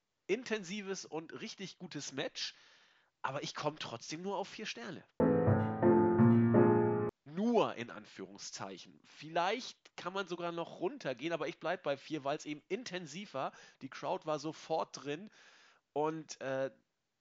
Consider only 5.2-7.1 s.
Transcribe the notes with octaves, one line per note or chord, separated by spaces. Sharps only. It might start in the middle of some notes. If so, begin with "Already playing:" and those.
Already playing: G#2 E3 A3 C4
A2
F3 A3
A#2
F3 G#3